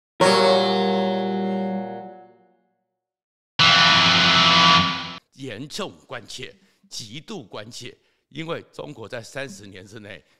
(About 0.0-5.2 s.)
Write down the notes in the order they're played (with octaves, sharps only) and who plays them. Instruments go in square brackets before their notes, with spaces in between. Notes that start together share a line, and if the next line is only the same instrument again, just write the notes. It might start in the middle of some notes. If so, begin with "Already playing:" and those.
[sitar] A#2 F#3 C#5 [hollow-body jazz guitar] G3 A#4
[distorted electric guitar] F2 E3